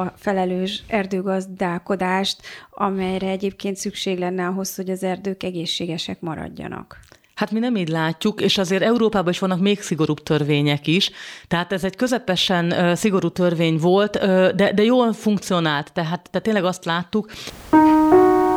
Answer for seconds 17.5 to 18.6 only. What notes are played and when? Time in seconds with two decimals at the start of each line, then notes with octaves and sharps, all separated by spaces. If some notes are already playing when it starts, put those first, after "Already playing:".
17.73 D#4
18.12 F#4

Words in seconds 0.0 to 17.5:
a felelős erdőgazdálkodást, amelyre egyébként szükség lenne ahhoz, hogy az erdők egészségesek maradjanak. Hát mi nem így látjuk, és azért Európában is vannak még szigorúbb törvények is. Tehát ez egy közepesen uh, szigorú törvény volt, uh, de, de jól funkcionált. Tehát, tehát tényleg azt láttuk,